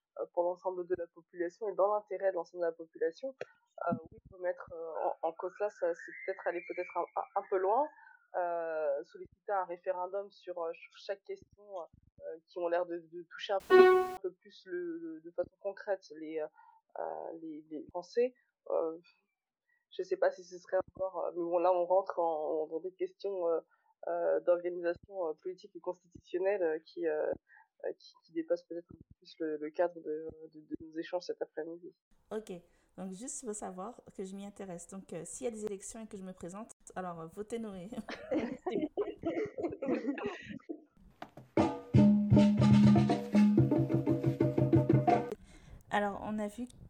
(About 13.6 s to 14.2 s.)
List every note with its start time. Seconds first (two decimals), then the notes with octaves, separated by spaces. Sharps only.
13.70 F#4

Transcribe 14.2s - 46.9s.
peu plus le, de façon concrète les, euh, les, les Français. je sais pas si ce serait encore, mais bon là on rentre en, dans des questions d'organisation politique et constitutionnelle qui, qui, qui dépassent peut-être plus le, cadre de, nos échanges cet après-midi. Ok, donc juste pour savoir que je m'y intéresse. Donc s'il y a des élections et que je me présente, alors votez Noé. Alors, on a vu